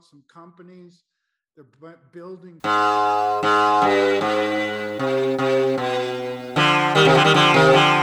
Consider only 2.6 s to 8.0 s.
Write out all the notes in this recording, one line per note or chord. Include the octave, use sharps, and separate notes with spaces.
G#2
G#2
G2
G#2
C3
C3
B2
D3 F3
D#3 G3
C3 D#3
D3 F3
D#3 G3
D3 F3
C3 D#3
D3 F3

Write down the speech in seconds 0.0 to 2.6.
some companies. They're building